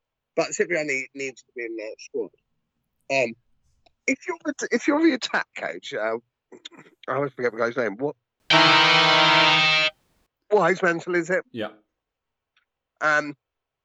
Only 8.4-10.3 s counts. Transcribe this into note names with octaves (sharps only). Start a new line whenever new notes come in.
D#3 E3 D#5 G5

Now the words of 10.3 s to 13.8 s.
Wisemantel is it? Yeah. Um,